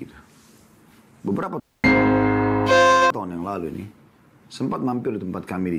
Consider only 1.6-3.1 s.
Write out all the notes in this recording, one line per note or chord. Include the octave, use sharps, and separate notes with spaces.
G#1 G#2 C4 C7
F4 C5